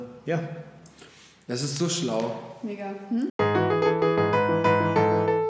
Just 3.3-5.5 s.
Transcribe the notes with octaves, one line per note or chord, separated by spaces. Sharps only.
G#2 G#4
E3 F#4
E3 G#4
G#4
E3 A4
E3 G#4
G#2 G#4
G#2 B4
E3
G#2 B4
E3
G#2 A4
E3
A4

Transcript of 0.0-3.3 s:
ja. Es ist so schlau. Mega. Hm?